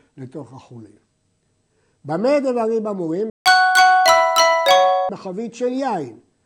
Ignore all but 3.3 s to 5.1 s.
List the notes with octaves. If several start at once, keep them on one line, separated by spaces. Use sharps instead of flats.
F#5 C#6 F#6
F#5 C#6 F#6
E5 B5 E6
E5 B5 E6
C#5 F#5 C#6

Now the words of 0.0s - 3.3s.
לתוך החולין. במה דברים אמורים?